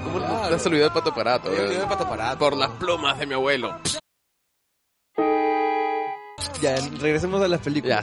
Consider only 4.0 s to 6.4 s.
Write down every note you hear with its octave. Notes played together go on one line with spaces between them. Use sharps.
D#4 G#4 A4 G5 B5